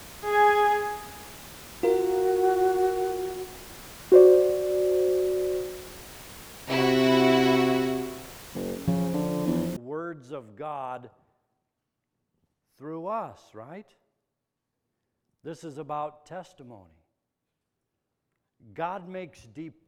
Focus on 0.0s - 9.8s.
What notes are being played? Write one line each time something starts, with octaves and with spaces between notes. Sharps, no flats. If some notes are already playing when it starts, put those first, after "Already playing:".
G#4 G#5
F4 F#4 A#4
F#4 C5 D5
C3 E4 F#4
F#1
C#3 F3
D3
E2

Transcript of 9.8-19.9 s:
words of God through us, right? This is about testimony. God makes deep